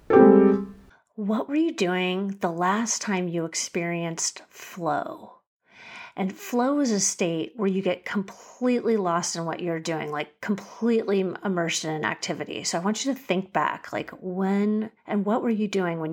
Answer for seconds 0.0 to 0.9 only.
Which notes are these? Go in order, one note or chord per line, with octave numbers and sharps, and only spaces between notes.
G3 G#3 C4 G4 A4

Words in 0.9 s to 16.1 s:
what were you doing the last time you experienced flow? And flow is a state where you get completely lost in what you're doing, like completely immersed in an activity. So I want you to think back, like when and what were you doing when